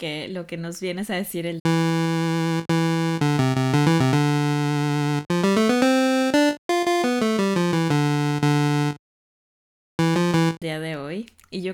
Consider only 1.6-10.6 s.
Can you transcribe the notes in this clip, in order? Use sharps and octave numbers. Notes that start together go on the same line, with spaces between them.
E3
E3
D3
C3
C3
D3
E3
C3
D3
F3
G3
A3
B3
C4
D4
F4
F4
B3
A3
G3
F3
E3
D3
D3
E3
F3
E3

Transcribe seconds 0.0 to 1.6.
que, lo que nos vienes a decir el